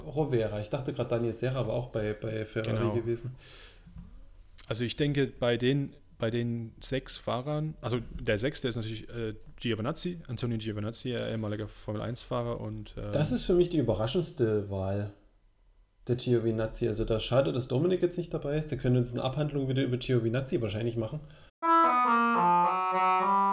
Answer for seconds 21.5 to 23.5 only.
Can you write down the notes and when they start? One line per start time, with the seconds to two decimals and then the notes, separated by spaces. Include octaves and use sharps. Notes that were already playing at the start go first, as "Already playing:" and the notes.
21.63 E4
21.85 B3
22.06 A#3
22.35 F3
22.64 F#3
22.93 F#3
23.22 G3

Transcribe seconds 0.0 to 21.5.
Rovera, ich dachte gerade Daniel Serra war auch bei, bei Ferrari genau. gewesen. Also ich denke, bei den, bei den sechs Fahrern, also der sechste ist natürlich äh, Giovinazzi, Antonio Giovinazzi, ehemaliger Formel-1-Fahrer und äh, Das ist für mich die überraschendste Wahl, der Giovinazzi. Also da schade, dass Dominik jetzt nicht dabei ist. Der könnte uns eine Abhandlung wieder über Giovinazzi wahrscheinlich machen.